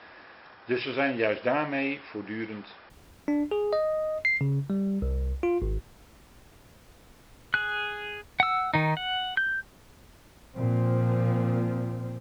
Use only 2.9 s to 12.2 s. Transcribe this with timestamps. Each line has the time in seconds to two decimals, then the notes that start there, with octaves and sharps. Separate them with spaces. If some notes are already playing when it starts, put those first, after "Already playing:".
3.28 D4
3.51 G#4
3.73 D#5
4.25 C7
4.41 C#3
4.70 G3
5.02 C2
5.43 F4
5.62 G#1
7.54 G#4 F#6
8.40 F#5 E6
8.74 D#3 D#4
8.97 F#5
9.37 G6
10.57 A#2 F3 C4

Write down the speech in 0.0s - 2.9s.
Dus we zijn juist daarmee voortdurend